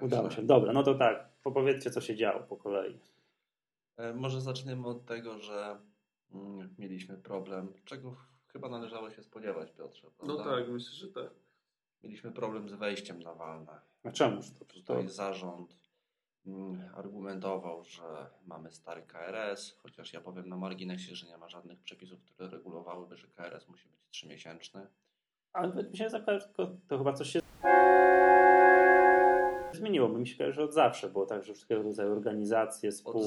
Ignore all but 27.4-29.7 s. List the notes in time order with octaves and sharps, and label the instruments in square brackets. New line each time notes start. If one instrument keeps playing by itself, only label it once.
[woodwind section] C#4 F4 F#4 C5 F#5 G#5